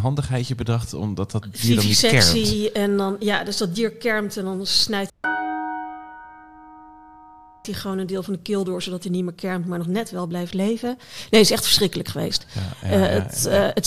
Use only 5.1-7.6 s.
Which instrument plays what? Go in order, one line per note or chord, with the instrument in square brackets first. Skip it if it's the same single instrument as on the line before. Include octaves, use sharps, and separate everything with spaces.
[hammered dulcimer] D#4 F#5